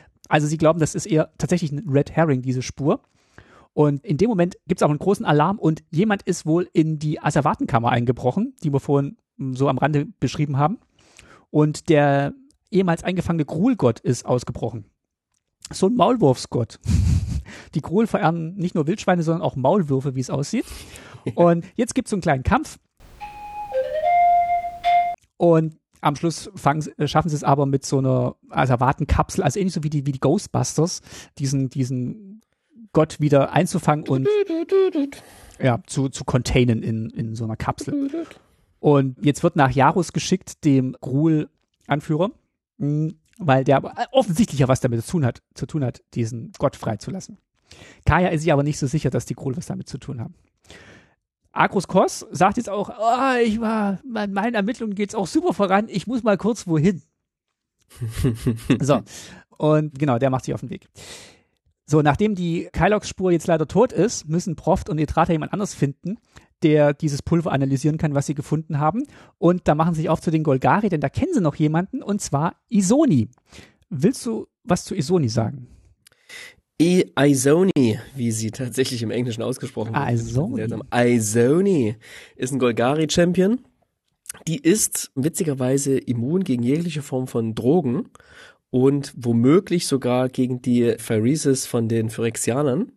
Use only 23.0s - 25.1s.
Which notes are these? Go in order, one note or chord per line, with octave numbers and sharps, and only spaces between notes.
G#5
C5
D5
D#5
F5
F5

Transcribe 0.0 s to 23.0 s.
Also sie glauben, das ist eher tatsächlich ein Red Herring, diese Spur. Und in dem Moment gibt es auch einen großen Alarm und jemand ist wohl in die Asservatenkammer eingebrochen, die wir vorhin m, so am Rande beschrieben haben. Und der ehemals eingefangene Gruhlgott ist ausgebrochen. So ein Maulwurfsgott. Die Gruhl verehren nicht nur Wildschweine, sondern auch Maulwürfe, wie es aussieht. Und jetzt gibt es so einen kleinen Kampf